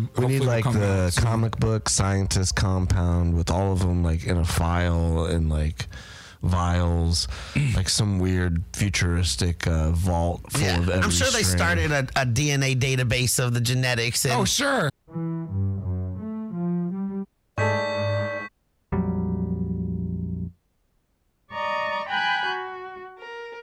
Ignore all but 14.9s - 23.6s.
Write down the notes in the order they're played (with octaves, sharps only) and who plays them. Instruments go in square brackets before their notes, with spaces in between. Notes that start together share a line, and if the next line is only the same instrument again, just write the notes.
[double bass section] E3
G2
F#2
A3
F3
G3
[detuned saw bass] G#2 [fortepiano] G#3 A3 [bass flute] D5 [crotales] C#6 G6 B6
[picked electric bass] A#1 F2 F#3 G3
[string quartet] D5 D#5 A#5 C#6
G5 G#5 A#5 B5 F#6 G6
F#4
A#4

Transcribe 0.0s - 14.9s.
We hopefully need like come the comic book scientist compound with all of them like in a file and like vials, like some weird futuristic uh, vault full yeah. of every I'm sure they strain. started a, a DNA database of the genetics. And Oh, sure.